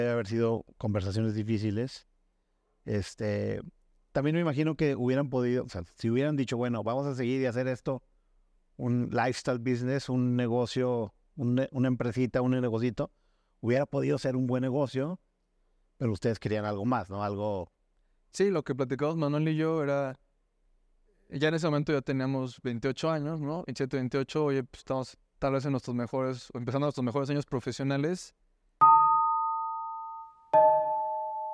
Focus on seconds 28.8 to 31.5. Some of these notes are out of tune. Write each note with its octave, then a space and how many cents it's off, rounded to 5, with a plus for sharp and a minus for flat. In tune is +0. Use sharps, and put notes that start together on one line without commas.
A5 +40 D#6 +0
D#5 +0 A5 -10